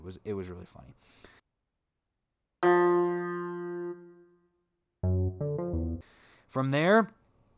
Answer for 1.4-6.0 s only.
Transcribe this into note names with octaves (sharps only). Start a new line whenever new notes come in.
F3
F#2
D3
F3
E2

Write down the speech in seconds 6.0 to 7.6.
From there,